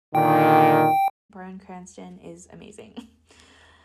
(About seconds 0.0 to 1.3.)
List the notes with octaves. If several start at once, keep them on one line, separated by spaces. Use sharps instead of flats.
A#2 D3 D#3 G5